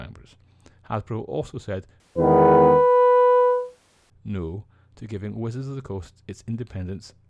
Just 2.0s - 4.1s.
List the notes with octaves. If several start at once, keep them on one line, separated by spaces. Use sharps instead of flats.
E2 D#3 G#3 B3 B4